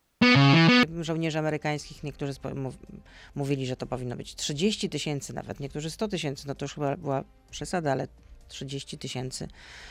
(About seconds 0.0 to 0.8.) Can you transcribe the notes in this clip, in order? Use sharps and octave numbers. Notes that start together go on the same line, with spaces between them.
B3
C#3
E3
B3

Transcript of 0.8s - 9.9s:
żołnierzy amerykańskich? Niektórzy mówili, że to powinno być 30 tysięcy nawet, niektórzy 100 tysięcy, no to już chyba była przesada, ale 30 tysięcy.